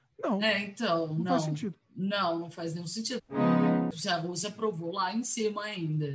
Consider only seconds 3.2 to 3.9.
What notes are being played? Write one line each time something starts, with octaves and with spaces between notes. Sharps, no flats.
C#3 F3 G#3 B3 D#4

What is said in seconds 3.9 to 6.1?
porque a Rússia aprovou lá em cima ainda,